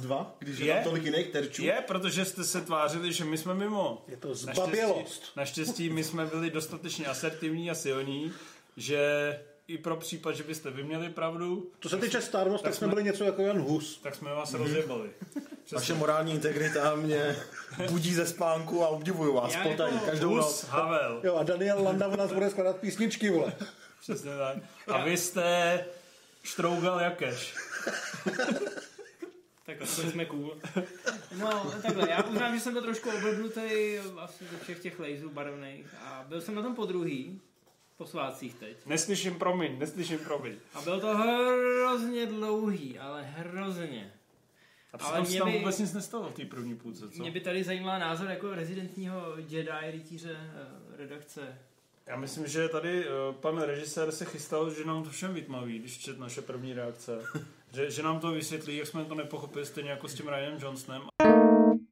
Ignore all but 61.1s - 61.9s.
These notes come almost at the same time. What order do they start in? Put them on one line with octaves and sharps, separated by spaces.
D#4 A3 A#3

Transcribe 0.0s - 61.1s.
dva, když je, Je? tam tolik jiných terčů. Je, protože jste se tvářili, že my jsme mimo. Je to Naštěstí, zbabělost. naštěstí my jsme byli dostatečně asertivní a silní, že i pro případ, že byste vy měli pravdu, Co se týče Star Wars, tak, tak jsme jsme- byli něco jako Jan Hus. tak jsme vás rozjebali. Vaše morální integrita mě budí ze spánku a obdivuju vás Já potají jako každou Hus, noc. Havel. Jo, a Daniel Landa v nás bude skládat písničky, vole. Přesně tak. A vy jste štrougal jakeš. Tak to jsme cool. No, takhle, já uznám, že jsem byl trošku oblbnutý asi ze všech těch laserů barevných a byl jsem na tom po druhý, po svátcích teď. Neslyším promiň, neslyším promiň. A bylo to hrozně dlouhý, ale hrozně. A Ale přitom se mě tam by- vůbec nic nestalo v té první půlce, co? Mě by tady zajímal názor jako rezidentního Jedi, rytíře eh, redakce. Já myslím, že tady uh, pan režisér se chystal, že nám to všem vytmaví, když čet naše první reakce. že, že nám to vysvětlí, jak jsme to nepochopili, stejně jako s tím Ryanem Johnsonem,